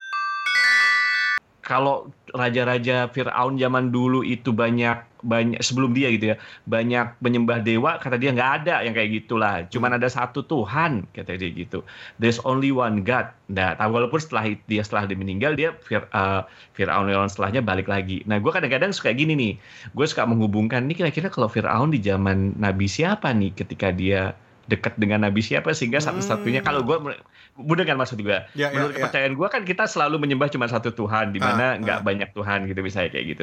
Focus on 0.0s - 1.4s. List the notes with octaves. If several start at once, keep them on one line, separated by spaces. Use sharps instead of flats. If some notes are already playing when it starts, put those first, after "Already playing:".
Already playing: G6
D6
F#6 C#7
B6
A6
B6
D6
G6